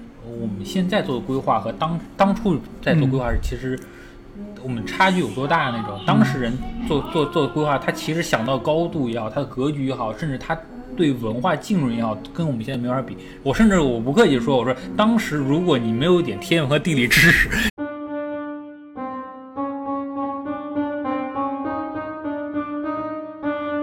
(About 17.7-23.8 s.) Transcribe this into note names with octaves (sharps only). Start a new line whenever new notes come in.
D4
D4
C4
C#4
C#4
C#4
D4
D4
C4
C#4
D#4
D#4
D4
D4
D#4
D4